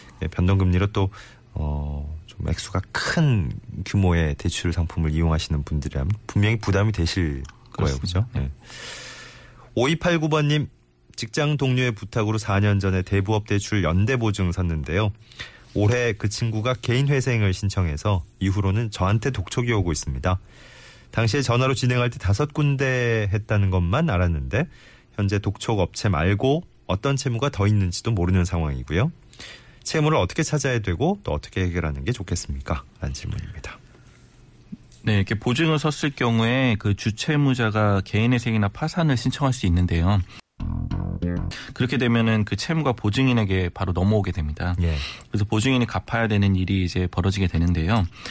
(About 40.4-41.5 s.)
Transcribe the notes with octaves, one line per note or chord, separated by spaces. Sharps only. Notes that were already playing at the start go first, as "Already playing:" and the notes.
E1
F1
F2
F1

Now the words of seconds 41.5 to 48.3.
그렇게 되면은 그 채무가 보증인에게 바로 넘어오게 됩니다. 예. 그래서 보증인이 갚아야 되는 일이 이제 벌어지게 되는데요.